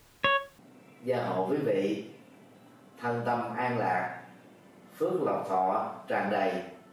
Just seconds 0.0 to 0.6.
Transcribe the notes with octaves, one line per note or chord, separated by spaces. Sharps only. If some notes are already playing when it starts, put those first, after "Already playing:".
C#5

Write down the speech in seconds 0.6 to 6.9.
gia hộ quý vị, thân tâm an lạc, phước lộc thọ tràn đầy,